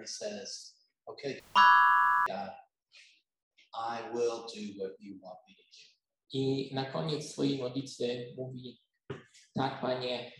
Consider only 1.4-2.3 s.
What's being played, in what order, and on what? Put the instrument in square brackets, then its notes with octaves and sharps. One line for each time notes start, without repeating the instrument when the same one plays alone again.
[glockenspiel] B5 C#6 D6 E6 F#6 G#6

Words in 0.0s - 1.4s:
he says, Okay,